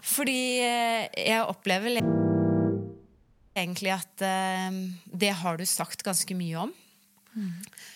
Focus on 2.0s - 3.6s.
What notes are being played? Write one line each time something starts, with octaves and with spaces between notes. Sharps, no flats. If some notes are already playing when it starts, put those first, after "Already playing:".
Already playing: G#2 E3 G3 A#3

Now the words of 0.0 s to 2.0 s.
Fordi eh, jeg opplever vel